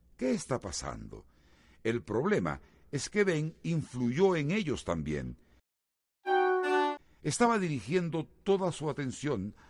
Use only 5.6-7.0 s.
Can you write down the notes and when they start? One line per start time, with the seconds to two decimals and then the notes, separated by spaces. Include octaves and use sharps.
6.26 C#4 D#4 F#4 G5
6.63 D4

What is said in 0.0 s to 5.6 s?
¿Qué está pasando? El problema es que Ben influyó en ellos también.